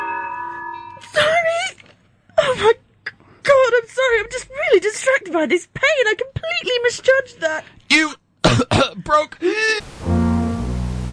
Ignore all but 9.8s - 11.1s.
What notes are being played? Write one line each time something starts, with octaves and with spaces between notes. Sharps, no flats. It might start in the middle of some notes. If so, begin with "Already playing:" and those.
F2 A#3
B1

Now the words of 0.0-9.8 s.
Sorry. Oh my god, I'm sorry. I'm just really distracted by this pain. I completely misjudged that. You broke